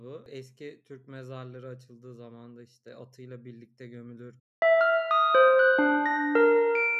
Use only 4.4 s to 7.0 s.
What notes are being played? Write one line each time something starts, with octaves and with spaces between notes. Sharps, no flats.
E5
F6
D#6
C5
F#6
D4
A#6
A#4
D7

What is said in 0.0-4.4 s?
bu. Eski Türk mezarları açıldığı zaman da, işte, atıyla birlikte gömülür,